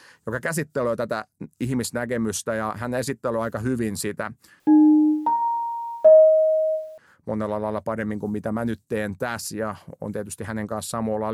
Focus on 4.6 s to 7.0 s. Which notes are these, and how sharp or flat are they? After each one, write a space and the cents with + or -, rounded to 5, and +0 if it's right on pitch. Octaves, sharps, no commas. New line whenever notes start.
D#4 -35
A#5 +0
D#5 +20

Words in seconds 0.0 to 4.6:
joka käsittelee tätä ihmisnäkemystä ja hän esittelee aika hyvin sitä